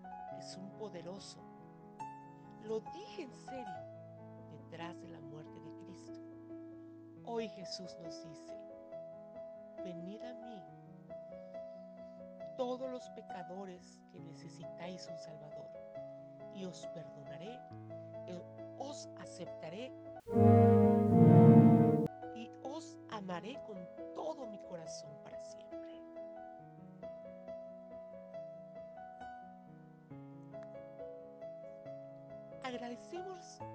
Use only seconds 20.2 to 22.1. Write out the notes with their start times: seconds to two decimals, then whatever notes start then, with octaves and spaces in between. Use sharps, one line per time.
20.31 G#2 G#3 A#3
21.07 A#2 D3 D#3 F3 A3 A#3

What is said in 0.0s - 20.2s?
Es un poderoso, lo dije en serio, detrás de la muerte de Cristo. Hoy Jesús nos dice, venid a mí todos los pecadores que necesitáis un Salvador, y os perdonaré, os aceptaré